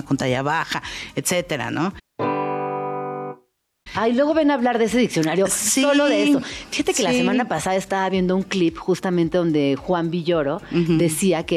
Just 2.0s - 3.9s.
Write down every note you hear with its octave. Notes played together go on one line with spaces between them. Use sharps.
D3 G3 B3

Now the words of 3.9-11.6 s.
Ay, luego ven a hablar de ese diccionario Sí, solo de eso. Fíjate que la semana pasada estaba viendo un clip justamente donde Juan Villoro decía que